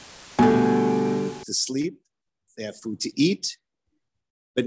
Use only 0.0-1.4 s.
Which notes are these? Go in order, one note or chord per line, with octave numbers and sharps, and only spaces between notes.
B2 D3 G3 A3 G#5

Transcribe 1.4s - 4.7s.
to sleep, they have food to eat. But